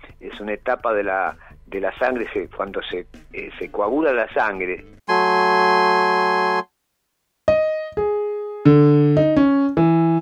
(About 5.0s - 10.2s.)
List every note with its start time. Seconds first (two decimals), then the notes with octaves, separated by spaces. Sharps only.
5.09 F#3 A3 G#5 C6
7.48 D#5
7.97 G#4
8.65 D3
9.17 D#4
9.36 C#4
9.77 E3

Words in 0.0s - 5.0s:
es una etapa de la, de la sangre cuando se, eh, se coagula la sangre